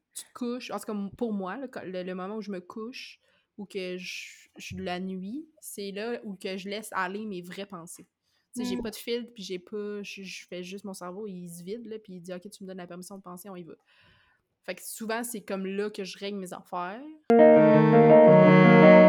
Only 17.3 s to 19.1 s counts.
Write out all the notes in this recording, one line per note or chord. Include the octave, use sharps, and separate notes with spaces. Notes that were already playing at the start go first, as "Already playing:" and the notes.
Already playing: A#3
D#4
D#3 A3
D#3
A#3
D#4
D#3 F#3
D#3
A#3
D#4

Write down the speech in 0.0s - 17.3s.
tu te couches, en tout cas pour moi, le, le moment où je me couche ou que je, je la nuit, c'est là où que je laisse aller mes vraies pensées. Tu sais, j'ai Mm. pas de filtre, puis j'ai pas. Je, je fais juste mon cerveau, il se vide, là, puis il dit Ok, tu me donnes la permission de penser, on y va. Fait que souvent, c'est comme là que je règle mes affaires.